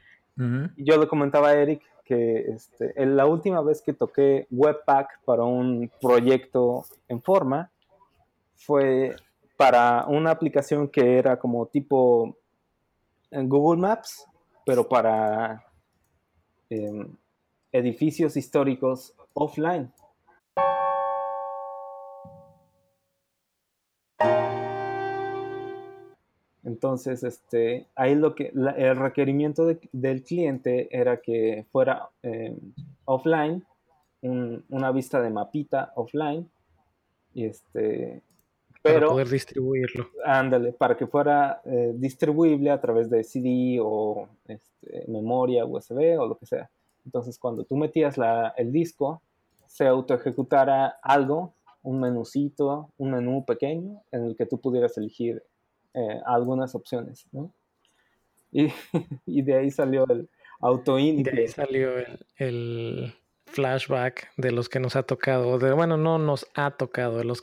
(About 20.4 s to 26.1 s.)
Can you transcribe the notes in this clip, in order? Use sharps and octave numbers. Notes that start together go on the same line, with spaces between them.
C#5 G5 A5 C#6
D2 A#2 F4 G4 D#5 G#5 A#5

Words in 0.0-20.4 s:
Yo le comentaba a Eric que este, la última vez que toqué Webpack para un proyecto en forma fue para una aplicación que era como tipo en Google Maps, pero para em, edificios históricos offline.